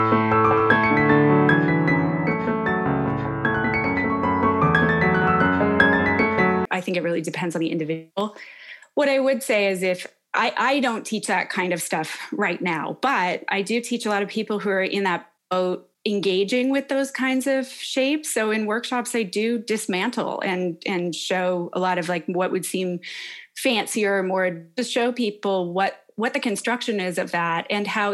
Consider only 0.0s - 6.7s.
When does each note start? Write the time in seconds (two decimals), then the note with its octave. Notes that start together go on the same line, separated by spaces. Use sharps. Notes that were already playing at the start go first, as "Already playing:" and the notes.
Already playing: A2 E6
0.12 A3
0.31 A2 E6
0.44 D6
0.51 A2
0.57 E6
0.70 A3 G#6
0.83 C#7
0.91 D3
0.97 B6
1.09 D3 A6
1.29 F#3
1.49 E3 G#6
1.68 E3 B6
1.88 F#2 B6
2.08 F#2
2.27 A3 C#7
2.47 A3
2.66 F#3 A6
2.86 C#2
3.06 A2
3.25 A2
3.45 A3 G#6
3.54 F#6
3.64 A3 B6
3.74 C#7
3.84 F#2 C#7
3.97 B6
4.04 A3
4.10 C#6
4.23 F#2 B5
4.43 A3 C#6
4.62 E2 D6
4.75 G#6
4.82 A3
4.89 A6
5.01 F#3 B6
5.14 F#6
5.21 F#3
5.27 E6
5.40 F#2 F#6
5.60 G#3
5.79 F#2 G#6
5.93 A6
5.99 F#2
6.06 B6
6.19 A3 C#7
6.38 F#3 B6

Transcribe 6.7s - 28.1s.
I think it really depends on the individual. What I would say is if I, I don't teach that kind of stuff right now, but I do teach a lot of people who are in that boat engaging with those kinds of shapes. So in workshops, I do dismantle and and show a lot of like what would seem fancier, or more to show people what what the construction is of that and how